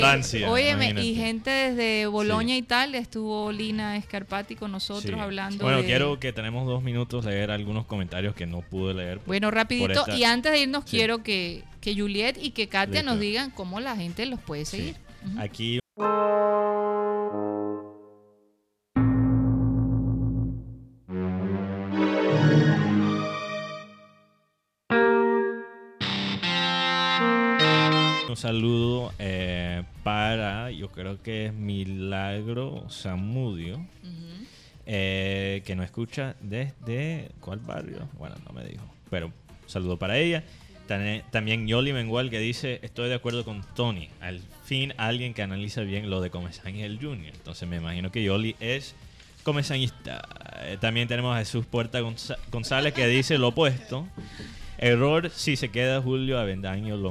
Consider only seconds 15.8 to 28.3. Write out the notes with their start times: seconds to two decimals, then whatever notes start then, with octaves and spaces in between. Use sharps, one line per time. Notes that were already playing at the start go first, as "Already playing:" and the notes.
16.00 G#3 A4 C5 D#5
17.31 G#2
18.96 A1 A#2 C4
21.07 F#2
21.36 G2
21.89 G3 D#4 A4 B4 C#5
22.26 A#2 D3 D#3 F#6 G#6 A#6
22.63 G#2 D#3 G#3
22.97 D#5 D6
24.91 A#3 G4
26.01 C2 G2
26.44 F3 C4
27.21 A#3
27.60 D#3 D#5 A5
27.92 C5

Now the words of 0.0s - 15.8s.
Francia. óyeme, imagínate. y gente desde Boloña, Italia, estuvo Lina Escarpati con nosotros Sí. hablando Bueno, de... quiero que tenemos dos minutos leer algunos comentarios que no pude leer. por- Bueno, rapidito. esta- Y antes de irnos, Sí. quiero que, que Juliet y que Katia Listo. nos digan cómo la gente los puede Sí. Aquí